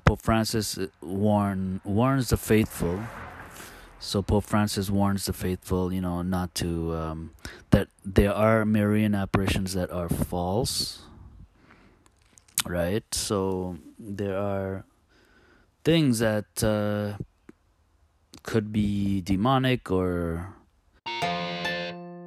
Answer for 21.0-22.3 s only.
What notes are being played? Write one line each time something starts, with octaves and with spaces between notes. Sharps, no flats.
F4 A#5
F3 A4 C5
A5